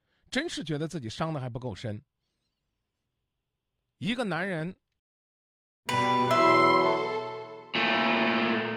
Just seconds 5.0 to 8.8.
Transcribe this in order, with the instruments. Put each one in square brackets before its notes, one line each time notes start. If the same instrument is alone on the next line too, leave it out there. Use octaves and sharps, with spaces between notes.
[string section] B2 G3 [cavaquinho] B4
[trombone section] E2 F#3 E4 [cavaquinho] E5 [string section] C6
[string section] A4
[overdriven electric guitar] A#2 A3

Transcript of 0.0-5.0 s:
真是觉得自己伤的还不够深。一个男人